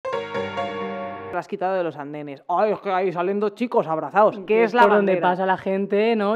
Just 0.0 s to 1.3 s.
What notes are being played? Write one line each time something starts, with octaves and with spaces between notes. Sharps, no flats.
C5
G#1 A#4 C#5
G2 G3 A#4 C#5
G#1 C#5 F5
G3